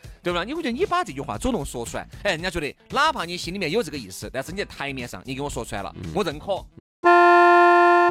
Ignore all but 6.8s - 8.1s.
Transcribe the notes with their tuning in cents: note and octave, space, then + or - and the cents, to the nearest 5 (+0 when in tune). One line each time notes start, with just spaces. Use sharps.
F4 +0 A5 +25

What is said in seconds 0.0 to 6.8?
对吧？你会觉得你把这句话主动说出来，哎，人家觉得哪怕你心里面有这个意思，但是你在台面上你给我说出来了，我认可，